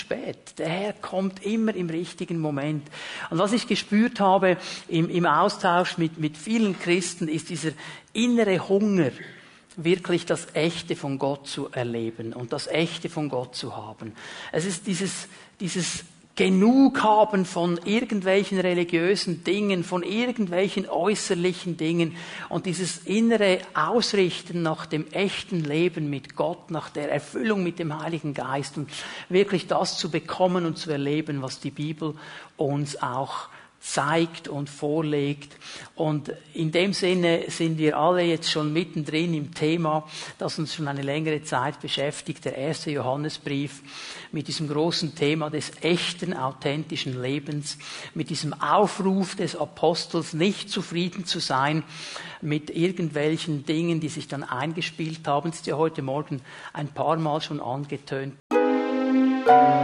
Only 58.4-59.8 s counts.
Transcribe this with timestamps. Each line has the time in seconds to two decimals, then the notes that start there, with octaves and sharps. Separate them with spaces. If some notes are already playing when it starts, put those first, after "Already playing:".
58.51 C4 D#4 G#4 B4
59.46 C#3 C#4 A#4 D5 F#5 B5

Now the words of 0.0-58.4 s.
spät. Der Herr kommt immer im richtigen Moment. Und was ich gespürt habe im, im Austausch mit, mit vielen Christen, ist dieser innere Hunger, wirklich das Echte von Gott zu erleben und das Echte von Gott zu haben. Es ist dieses, dieses genug haben von irgendwelchen religiösen Dingen, von irgendwelchen äußerlichen Dingen. Und dieses innere Ausrichten nach dem echten Leben mit Gott, nach der Erfüllung mit dem Heiligen Geist und wirklich das zu bekommen und zu erleben, was die Bibel uns auch zeigt und vorlegt. Und in dem Sinne sind wir alle jetzt schon mittendrin im Thema, das uns schon eine längere Zeit beschäftigt, der erste Johannesbrief, mit diesem großen Thema des echten, authentischen Lebens, mit diesem Aufruf des Apostels, nicht zufrieden zu sein mit irgendwelchen Dingen, die sich dann eingespielt haben. Es ist ja heute Morgen ein paar Mal schon angetönt.